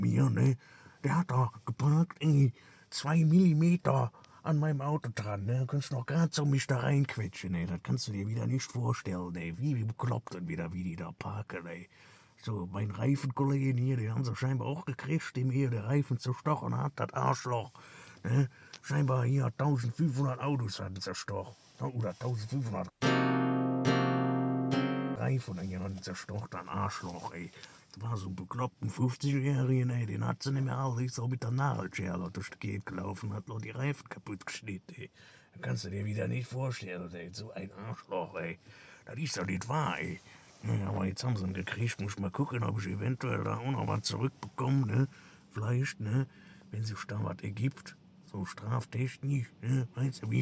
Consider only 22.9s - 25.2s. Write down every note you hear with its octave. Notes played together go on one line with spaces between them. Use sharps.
C3 F3 A#3 D#4 F#4
C3 F3 A#3 D#4 F#4
C#3 F#3 C4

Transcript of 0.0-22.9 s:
mir, ne? Der hat da geparkt, ey. Zwei Millimeter an meinem Auto dran, ne? Kannst noch grad so mich da reinquetschen, ey. Das kannst du dir wieder nicht vorstellen, ey. Wie, wie bekloppt und wieder, wie die da parken, ey. So, mein Reifenkollegen hier, den haben sie scheinbar auch gekriegt, dem hier der Reifen zerstochen hat, das Arschloch. Ne? Scheinbar hier 1500 Autos hatten zerstochen. Oder 1500